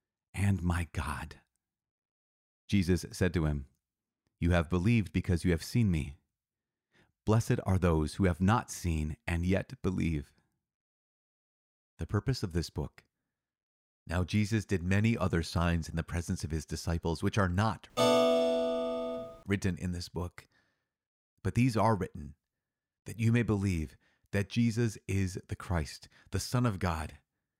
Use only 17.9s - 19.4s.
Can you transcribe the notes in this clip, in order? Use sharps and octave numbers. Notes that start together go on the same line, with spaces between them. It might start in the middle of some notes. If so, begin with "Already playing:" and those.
B3 D4 E4 A4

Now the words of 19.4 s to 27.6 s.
written in this book. But these are written, that you may believe that Jesus is the Christ, the Son of God,